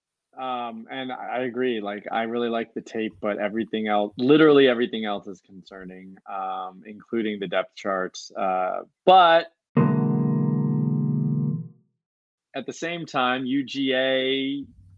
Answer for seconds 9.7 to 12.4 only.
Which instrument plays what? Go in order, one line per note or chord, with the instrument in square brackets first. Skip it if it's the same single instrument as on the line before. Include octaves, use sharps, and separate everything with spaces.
[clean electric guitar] B2 D3 E3 F#3 G#3 A#3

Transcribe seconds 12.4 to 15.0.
at the same time, UGA,